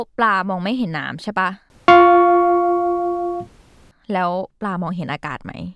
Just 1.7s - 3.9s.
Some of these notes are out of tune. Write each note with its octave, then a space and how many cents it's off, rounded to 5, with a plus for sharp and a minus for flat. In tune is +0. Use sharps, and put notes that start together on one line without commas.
F4 +0 F5 +0 C#6 +10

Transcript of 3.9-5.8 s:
แล้วปลามองเห็นอากาศไหม